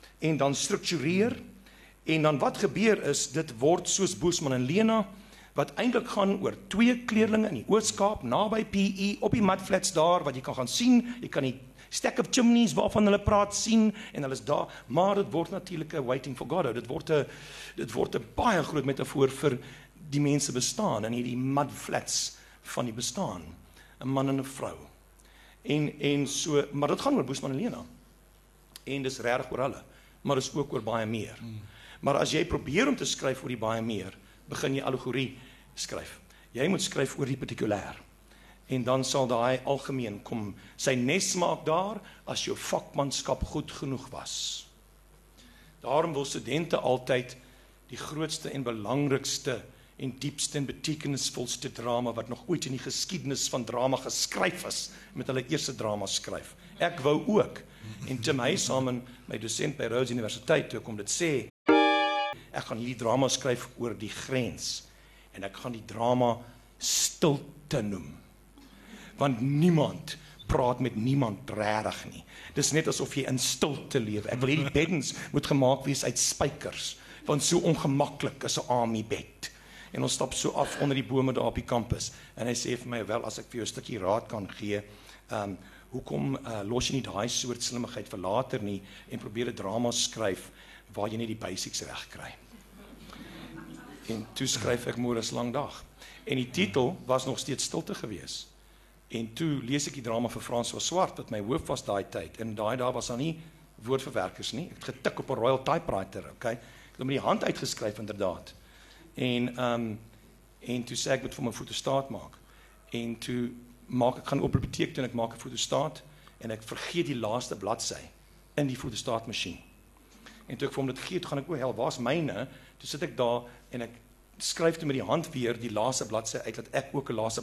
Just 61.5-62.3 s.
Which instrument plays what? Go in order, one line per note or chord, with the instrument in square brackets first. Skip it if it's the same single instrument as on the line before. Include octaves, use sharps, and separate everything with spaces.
[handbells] D#4 G4 A#4 [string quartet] D5 G#5